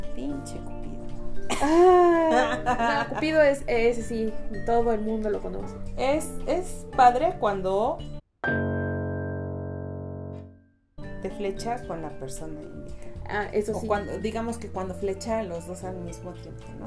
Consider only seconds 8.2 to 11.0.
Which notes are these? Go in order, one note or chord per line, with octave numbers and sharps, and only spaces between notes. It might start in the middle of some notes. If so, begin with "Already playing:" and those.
F#1 G6